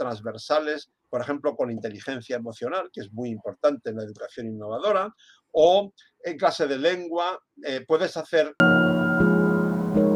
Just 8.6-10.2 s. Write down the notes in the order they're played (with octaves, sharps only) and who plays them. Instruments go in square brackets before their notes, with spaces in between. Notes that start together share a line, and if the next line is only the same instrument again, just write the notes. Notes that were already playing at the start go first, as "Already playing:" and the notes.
Already playing: [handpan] F3 A#3 D#4 C#5 [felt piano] F6
[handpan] F3 G#3 F4 G#4
G#3 D#4 A#4 C#5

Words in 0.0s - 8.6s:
transversales, por ejemplo, con inteligencia emocional, que es muy importante en la educación innovadora, o en clase de lengua, eh, puedes hacer